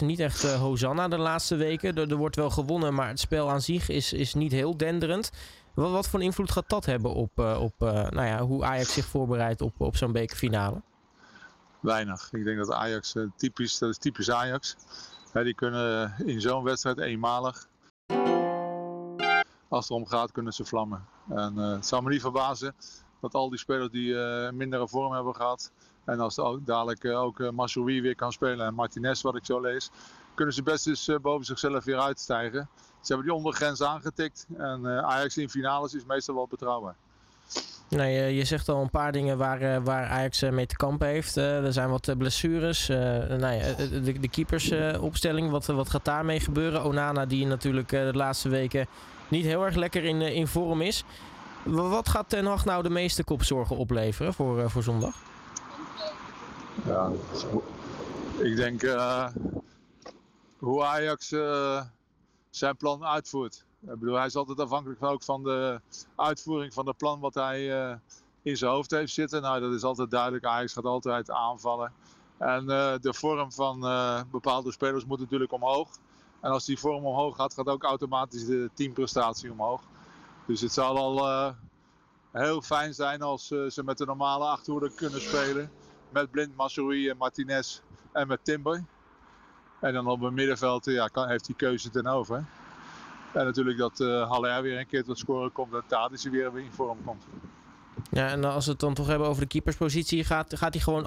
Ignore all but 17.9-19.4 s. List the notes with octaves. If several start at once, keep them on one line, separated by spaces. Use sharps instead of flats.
G3 B3 C#4
F3 D4 C6
G#4 F5 G5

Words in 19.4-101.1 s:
als het erom gaat, kunnen ze vlammen. En het zou me niet verbazen dat al die spelers die mindere vorm hebben gehad. En als dadelijk uh, ook uh, Massoui weer kan spelen en Martinez, wat ik zo lees, kunnen ze best eens boven zichzelf weer uitstijgen. Ze hebben die ondergrens aangetikt en Ajax in finales is meestal wel betrouwbaar. Nou, je, zegt al een paar dingen waar, waar Ajax mee te kampen heeft. er zijn wat blessures. nou ja, de, de keepersopstelling, wat, wat gaat daarmee gebeuren? Onana, die natuurlijk de laatste weken niet heel erg lekker in, in vorm is. Wat gaat Ten Hag nou de meeste kopzorgen opleveren voor, voor zondag? Ja, ik denk uh, hoe Ajax uh, zijn plan uitvoert. Ik bedoel, hij is altijd afhankelijk van, ook van de uitvoering van het plan wat hij in zijn hoofd heeft zitten. Nou, dat is altijd duidelijk. Ajax gaat altijd aanvallen. En de vorm van bepaalde spelers moet natuurlijk omhoog. En als die vorm omhoog gaat, gaat ook automatisch de teamprestatie omhoog. Dus het zal al heel fijn zijn als ze met de normale achterhoede kunnen spelen. Met Blind, Massoui en Martinez en met Timber. En dan op het middenveld ja, kan, heeft hij keuze ten over. En natuurlijk dat uh, Haller weer een keer tot scoren komt en Tadic weer in vorm komt. Ja, en als we het dan toch hebben over de keeperspositie, gaat, gaat hij gewoon